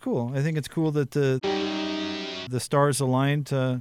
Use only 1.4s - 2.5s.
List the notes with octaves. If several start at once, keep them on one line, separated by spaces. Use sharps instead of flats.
F#2 G3 D#4 G4